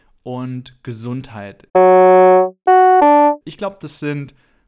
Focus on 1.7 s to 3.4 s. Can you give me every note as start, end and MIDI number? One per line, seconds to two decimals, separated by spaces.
1.75 2.42 54
2.67 2.98 66
3.01 3.29 62